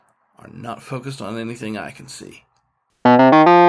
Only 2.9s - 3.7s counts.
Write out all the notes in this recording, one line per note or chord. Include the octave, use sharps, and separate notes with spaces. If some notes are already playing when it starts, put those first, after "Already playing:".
B2
C3
D#3
F3